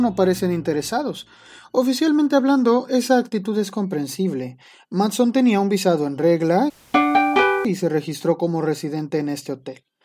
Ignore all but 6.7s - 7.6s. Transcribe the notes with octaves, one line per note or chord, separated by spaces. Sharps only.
D4 F#5
G5
G4 B4 G#5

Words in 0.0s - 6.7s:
no parecen interesados. Oficialmente hablando, esa actitud es comprensible. Matson tenía un visado en regla